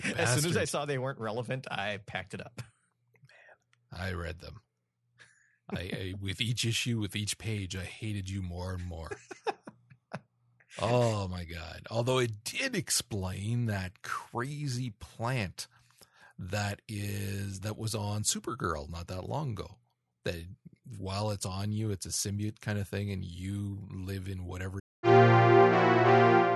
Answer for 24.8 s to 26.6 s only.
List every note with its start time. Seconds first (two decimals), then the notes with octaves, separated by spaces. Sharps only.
25.03 A#2 F3 F4 G4
25.70 E4 F#4
26.04 F4 G4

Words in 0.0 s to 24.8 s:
As soon as I saw they weren't relevant, I packed it up. Man, I read them. I, I with each issue, with each page, I hated you more and more. oh my god! Although it did explain that crazy plant that is that was on Supergirl not that long ago. That while it's on you, it's a symbiote kind of thing, and you live in whatever